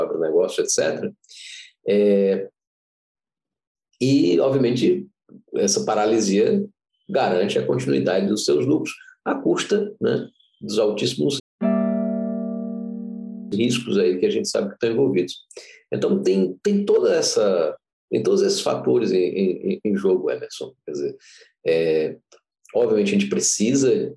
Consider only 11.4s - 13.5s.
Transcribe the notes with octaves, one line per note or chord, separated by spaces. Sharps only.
G3 A#3 D5 E5